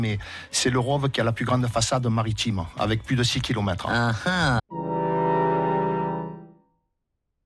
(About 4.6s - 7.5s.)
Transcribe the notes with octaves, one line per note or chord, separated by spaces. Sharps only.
C#2 E3 G3 A#5